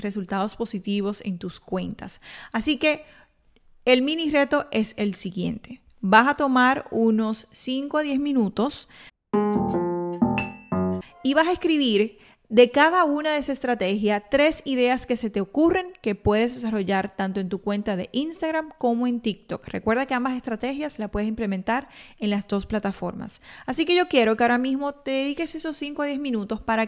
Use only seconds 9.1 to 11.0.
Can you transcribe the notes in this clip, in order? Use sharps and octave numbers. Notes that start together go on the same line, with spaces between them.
G#3
D#1
F3
E1
E7
F#2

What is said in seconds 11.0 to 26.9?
y vas a escribir de cada una de esas estrategias, tres ideas que se te ocurren que puedes desarrollar tanto en tu cuenta de Instagram como en TikTok. Recuerda que ambas estrategias las puedes implementar en las dos plataformas. Así que yo quiero que ahora mismo te dediques esos 5 a 10 minutos para